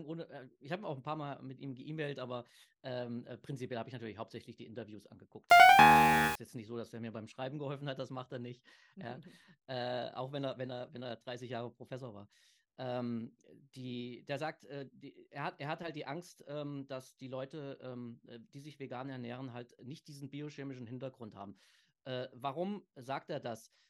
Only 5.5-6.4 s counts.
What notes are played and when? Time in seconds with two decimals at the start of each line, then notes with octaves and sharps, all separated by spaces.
5.51 F5
5.60 F#5
5.69 G5
5.79 D#2 G#5